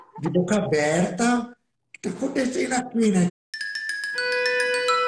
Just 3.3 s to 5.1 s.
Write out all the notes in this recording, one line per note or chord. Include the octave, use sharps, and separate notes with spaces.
A6
G#6
A6
G#6
G#6
B4 F#6
G#6
A6
G#6
F#6
E6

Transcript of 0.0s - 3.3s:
de boca aberta. O que está acontecendo aqui, né?